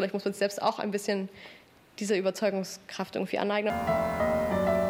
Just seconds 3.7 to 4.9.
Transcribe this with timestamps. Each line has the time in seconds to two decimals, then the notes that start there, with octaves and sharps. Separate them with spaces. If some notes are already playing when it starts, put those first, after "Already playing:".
Already playing: F1 D#2 F5
3.87 F1 E5
4.20 D#2 D#5
4.50 F#2 D5
4.67 E5
4.75 D5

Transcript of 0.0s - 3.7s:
Vielleicht muss man sich selbst auch ein bisschen diese Überzeugungskraft irgendwie aneignen.